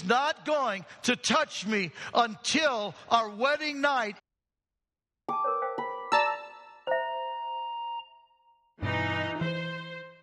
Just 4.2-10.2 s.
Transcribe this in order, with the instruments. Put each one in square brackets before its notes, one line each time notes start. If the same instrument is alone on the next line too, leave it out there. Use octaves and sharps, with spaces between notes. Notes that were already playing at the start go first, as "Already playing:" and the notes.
[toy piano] G5 A5 [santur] D6
[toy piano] A#4 B4 C#5
C5 F5 G5
[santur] B5
[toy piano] F#4 D5 D6 [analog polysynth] A5 E6 [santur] A#5
[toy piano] C5 E5 [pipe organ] A#5
[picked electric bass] G2 B2 [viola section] E3 D#4
[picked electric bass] E3 [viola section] C5